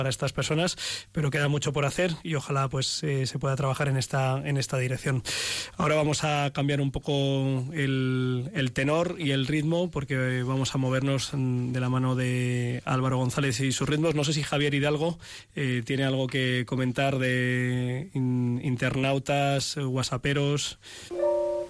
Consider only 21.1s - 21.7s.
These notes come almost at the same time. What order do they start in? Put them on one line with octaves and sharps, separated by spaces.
F4 C#5 D5 A#5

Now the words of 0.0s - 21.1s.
para estas personas, pero queda mucho por hacer y ojalá pues eh, se pueda trabajar en esta, en esta dirección. Ahora vamos a cambiar un poco el, el tenor y el ritmo porque vamos a movernos de la mano de Álvaro González y sus ritmos. No sé si Javier Hidalgo eh, tiene algo que comentar de in, internautas, whatsapperos.